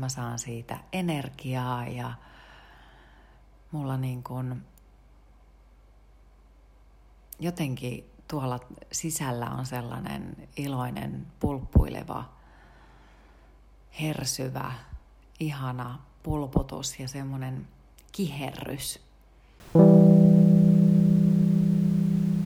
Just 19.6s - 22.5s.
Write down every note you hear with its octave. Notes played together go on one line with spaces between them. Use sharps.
E3 G3